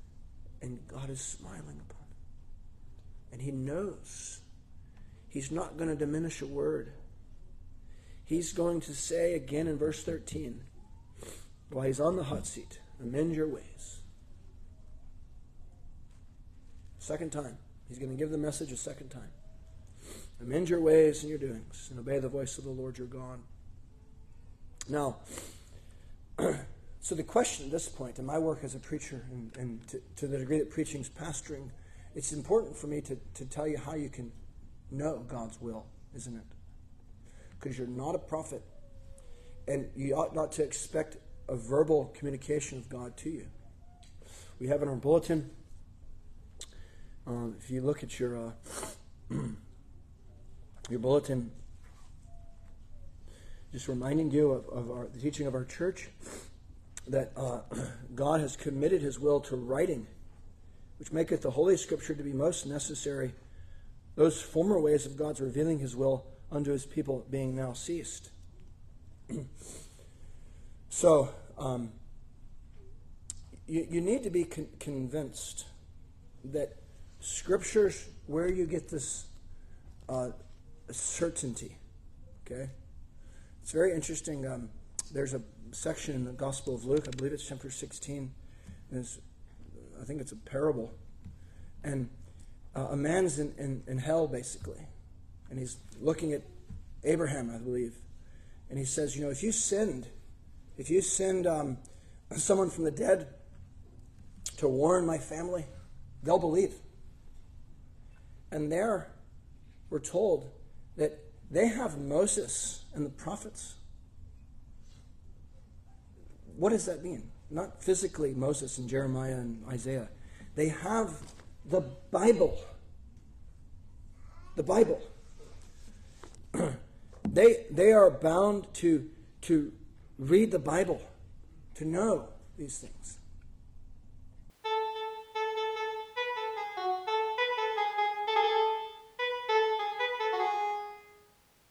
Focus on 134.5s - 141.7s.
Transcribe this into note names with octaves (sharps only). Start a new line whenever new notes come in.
A4
A4
A4
A4
A4
B4
A4
G#4
F#4
A4
B4
A4
G#4
G#4
A4
G#4
A4
B4
A4
G#4
B4
A4
F#4
G#4